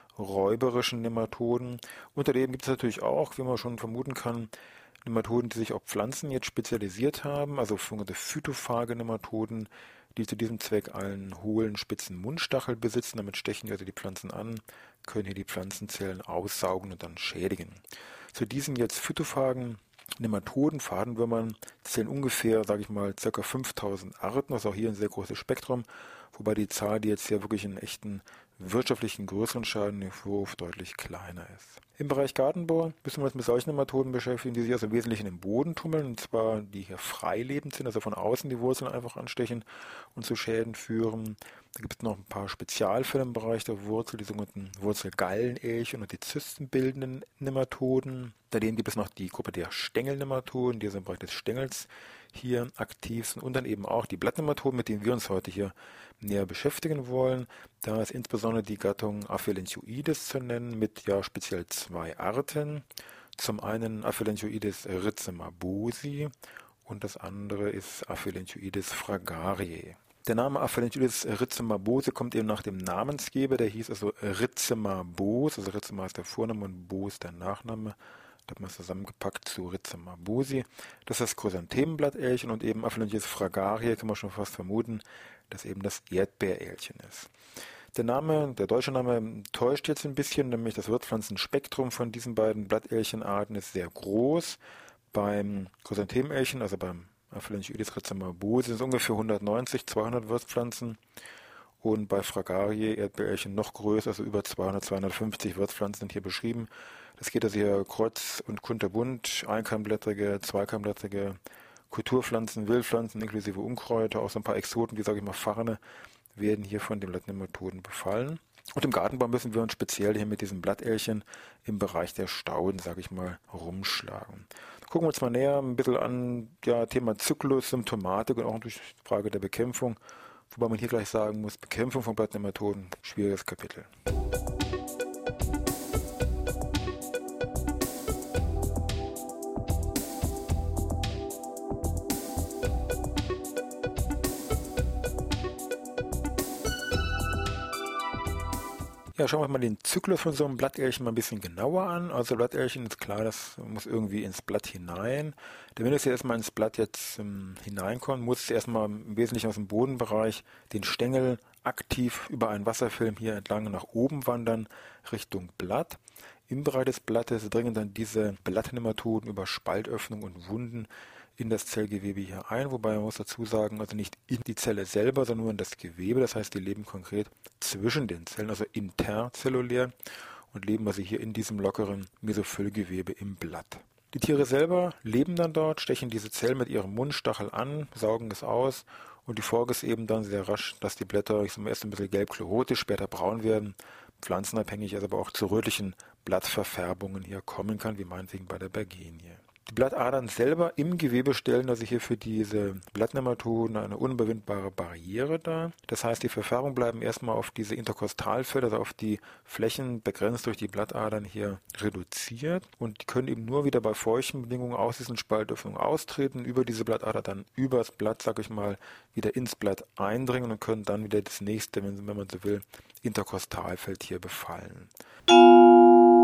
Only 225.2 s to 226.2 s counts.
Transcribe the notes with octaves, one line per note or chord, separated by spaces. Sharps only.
B3 F4 F5 G#5